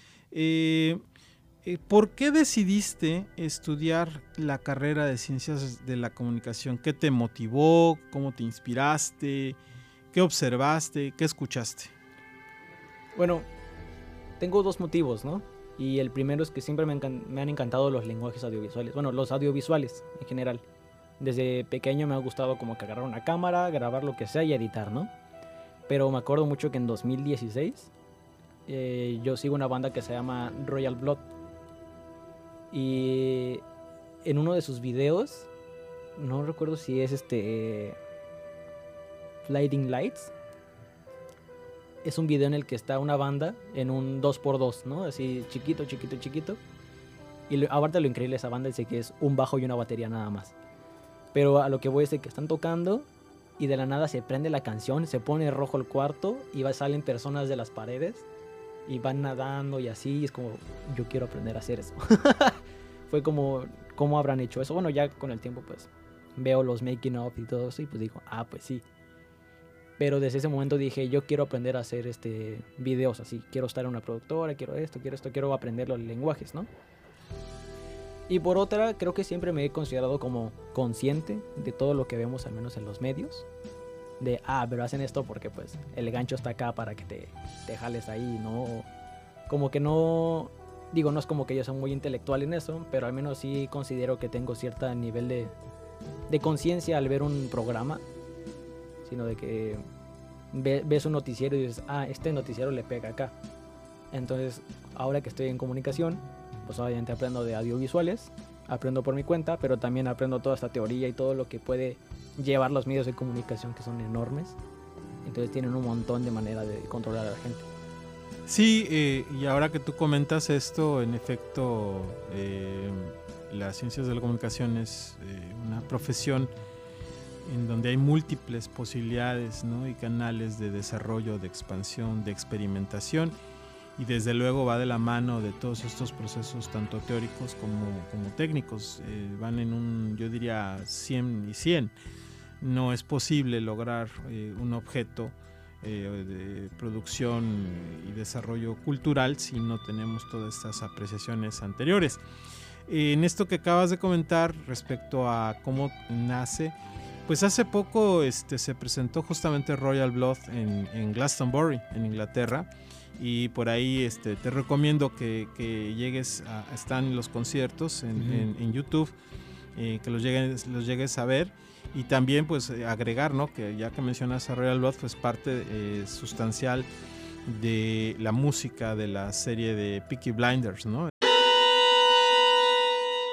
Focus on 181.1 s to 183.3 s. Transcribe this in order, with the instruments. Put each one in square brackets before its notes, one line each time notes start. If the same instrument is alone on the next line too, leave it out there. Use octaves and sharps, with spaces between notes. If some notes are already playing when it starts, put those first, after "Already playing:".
[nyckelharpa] B4 A#5